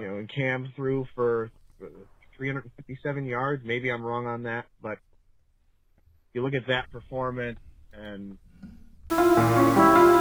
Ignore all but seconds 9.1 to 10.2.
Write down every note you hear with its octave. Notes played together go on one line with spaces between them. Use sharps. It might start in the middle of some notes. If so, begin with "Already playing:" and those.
Already playing: E4
F4
A#2
C#4
G3 E4
F4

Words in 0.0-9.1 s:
You know, and Cam threw for 357 yards. Maybe I'm wrong on that, but you look at that performance, and